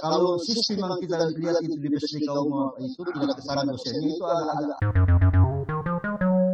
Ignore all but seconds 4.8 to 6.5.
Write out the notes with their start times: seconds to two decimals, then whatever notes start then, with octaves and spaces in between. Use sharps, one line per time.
4.82 G#2
4.95 F#2
5.08 F2
5.21 F#2
5.33 F#2
5.44 C3
5.51 C#3
5.69 D#3
5.86 F3
6.04 G#3
6.21 F#3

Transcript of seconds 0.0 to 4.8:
kalau sistem yang kita lihat itu di PSD kaum itu tidak ke sana dosennya itu agak agak,